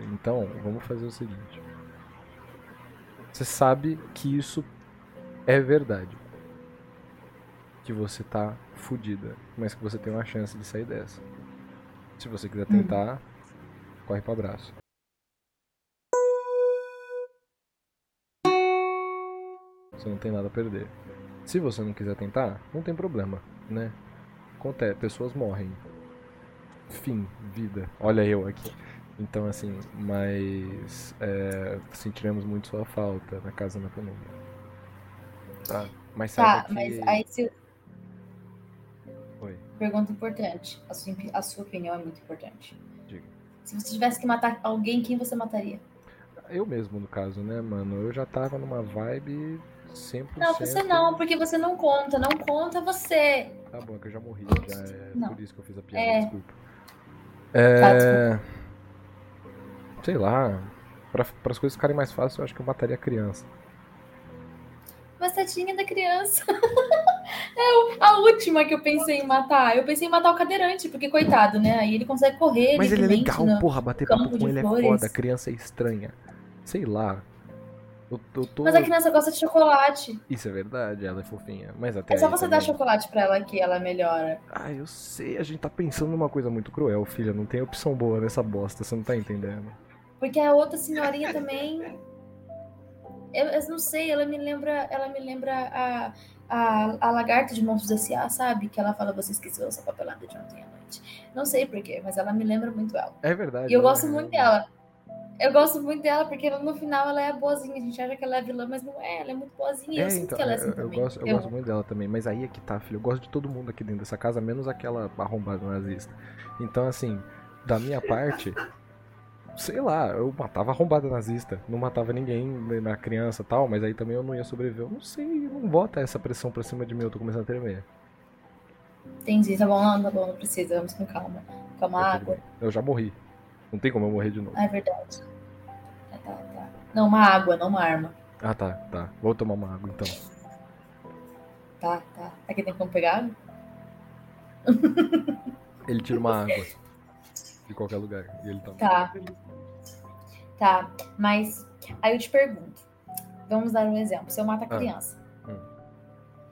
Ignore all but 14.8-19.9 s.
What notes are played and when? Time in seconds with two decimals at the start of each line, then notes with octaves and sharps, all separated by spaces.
16.13 B4
18.45 F#4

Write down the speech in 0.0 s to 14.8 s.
Então, vamos fazer o seguinte. Você sabe que isso é verdade. que você tá fudida, mas que você tem uma chance de sair dessa. Se você quiser tentar, corre pro abraço.